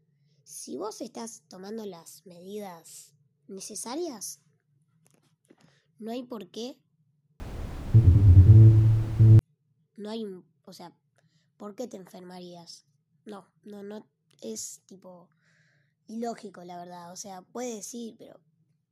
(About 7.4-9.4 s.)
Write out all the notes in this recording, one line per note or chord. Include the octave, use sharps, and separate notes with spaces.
A2
F2
G2
F2
G2
A2
A2